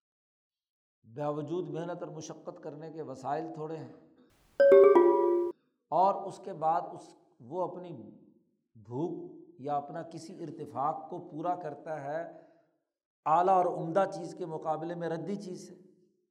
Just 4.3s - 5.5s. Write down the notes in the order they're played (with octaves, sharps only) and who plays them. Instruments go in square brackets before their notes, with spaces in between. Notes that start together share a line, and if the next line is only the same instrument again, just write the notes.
[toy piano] C#5
G4
G#4
F4